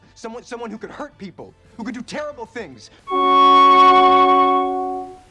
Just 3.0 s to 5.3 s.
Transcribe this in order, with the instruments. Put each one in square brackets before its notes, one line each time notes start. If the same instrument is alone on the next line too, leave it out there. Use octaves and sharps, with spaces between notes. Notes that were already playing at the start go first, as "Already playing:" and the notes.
[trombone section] C#4 F#4 [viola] C#6